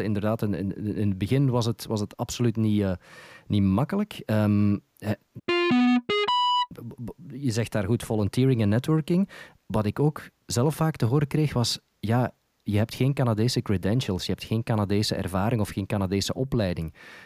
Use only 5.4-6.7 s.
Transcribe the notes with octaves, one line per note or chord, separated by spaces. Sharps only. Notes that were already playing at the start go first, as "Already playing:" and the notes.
F4
B3
G#4
B5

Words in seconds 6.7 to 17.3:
je zegt daar goed volunteering en networking. Wat ik ook zelf vaak te horen kreeg was... Ja, je hebt geen Canadese credentials, je hebt geen Canadese ervaring of geen Canadese opleiding.